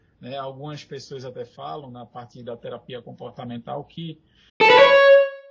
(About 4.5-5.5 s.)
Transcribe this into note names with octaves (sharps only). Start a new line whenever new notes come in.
A4
B4
C#5